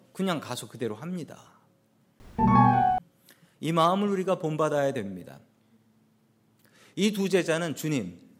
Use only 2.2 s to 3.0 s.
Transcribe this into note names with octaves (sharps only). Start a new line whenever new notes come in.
B2 G3 A#3 A5
C#6
G#5
G5
F#5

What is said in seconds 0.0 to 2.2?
그냥 가서 그대로 합니다.